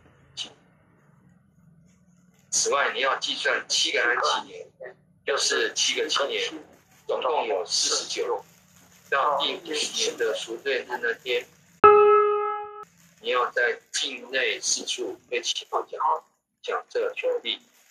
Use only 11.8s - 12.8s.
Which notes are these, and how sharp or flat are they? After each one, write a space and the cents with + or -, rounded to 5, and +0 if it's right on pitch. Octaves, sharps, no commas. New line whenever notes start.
G#4 +0 E6 -35